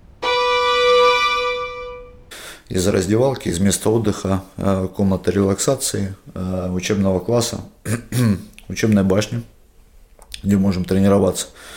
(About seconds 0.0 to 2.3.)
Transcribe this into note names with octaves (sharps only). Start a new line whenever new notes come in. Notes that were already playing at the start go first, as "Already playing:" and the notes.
B4 D6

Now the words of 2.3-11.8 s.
из раздевалки, из места отдыха, а, комната релаксации, а, учебного класса, учебная башня, где можем тренироваться,